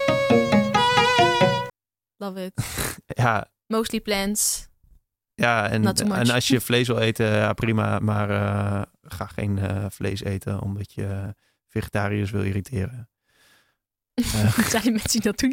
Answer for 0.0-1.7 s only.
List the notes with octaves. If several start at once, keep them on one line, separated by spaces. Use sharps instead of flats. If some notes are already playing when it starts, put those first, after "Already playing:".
Already playing: C#5
D#4
A#2
G#3
G#4 B4
G#4
F4
F#3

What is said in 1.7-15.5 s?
Love it. Ja, Mostly plants. Ja, en, en als je vlees wil eten, ja, prima. Maar eh, ga geen eh, vlees eten omdat je vegetariërs wil irriteren. Eh. Zijn mensen die dat doen?